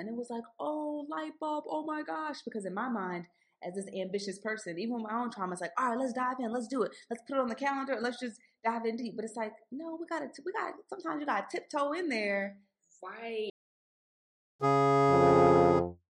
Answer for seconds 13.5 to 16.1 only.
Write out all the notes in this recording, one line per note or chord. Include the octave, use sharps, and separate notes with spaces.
C#3 G#4
F2